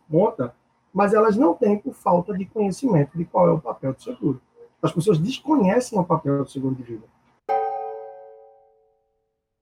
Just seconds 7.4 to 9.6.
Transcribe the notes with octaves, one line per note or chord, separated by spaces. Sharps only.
A4 C#5 F#5 G5 A5 B5